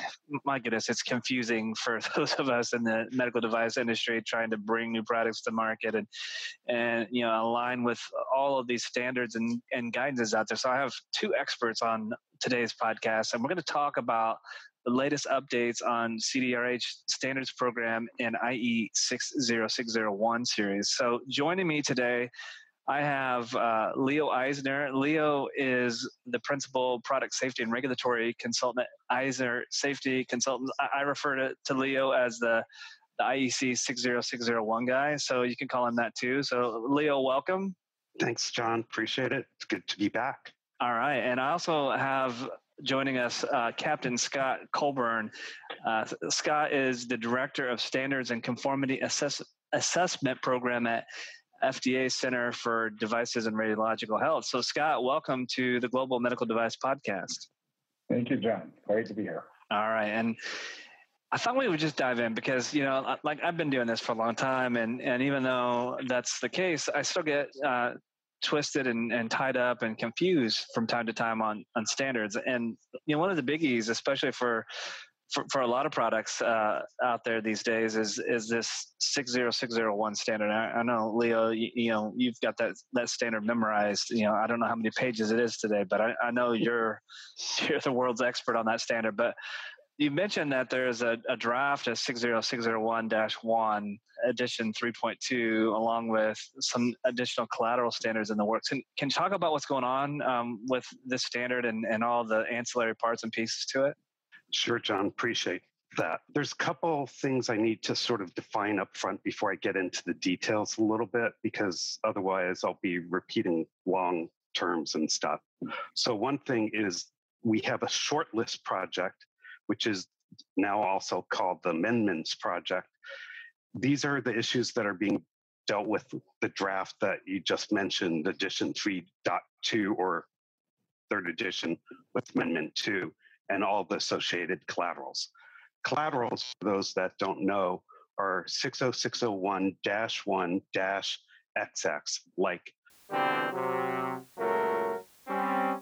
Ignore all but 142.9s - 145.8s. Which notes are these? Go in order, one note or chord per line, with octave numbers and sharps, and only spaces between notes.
B2 D3 E3 G3 C4 G4
C3 F#3
C#2 A#2 F#3 A3 A#4
G3 C4 C#4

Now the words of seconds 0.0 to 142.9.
my goodness it's confusing for those of us in the medical device industry trying to bring new products to market and and you know align with all of these standards and, and guidances out there so i have two experts on today's podcast and we're going to talk about the latest updates on CDRH standards program and IE 60601 series. So joining me today I have uh, Leo Eisner. Leo is the principal product safety and regulatory consultant Eisner Safety Consultants. I, I refer to, to Leo as the, the IEC 60601 guy, so you can call him that too. So, Leo, welcome. Thanks, John. Appreciate it. It's good to be back. All right. And I also have joining us uh, Captain Scott Colburn. Uh, Scott is the Director of Standards and Conformity Assess- Assessment Program at FDA Center for Devices and Radiological Health. So, Scott, welcome to the Global Medical Device Podcast. Thank you, John. Great to be here. All right. And I thought we would just dive in because, you know, like I've been doing this for a long time. And, and even though that's the case, I still get uh, twisted and, and tied up and confused from time to time on, on standards. And, you know, one of the biggies, especially for for, for a lot of products uh, out there these days is is this 60601 standard. I, I know Leo, you, you, know you've got that that standard memorized. You know I don't know how many pages it is today, but I, I know you're you're the world's expert on that standard. But you mentioned that there's a, a draft of 60601-1 edition 3.2 along with some additional collateral standards in the works can, can you talk about what's going on um, with this standard and, and all the ancillary parts and pieces to it Sure, John. Appreciate that. There's a couple things I need to sort of define up front before I get into the details a little bit, because otherwise I'll be repeating long terms and stuff. So, one thing is we have a short list project, which is now also called the amendments project. These are the issues that are being dealt with the draft that you just mentioned, edition 3.2 or third edition with amendment 2 and all the associated collaterals. Collaterals, for those that don't know, are 60601 1 XX, like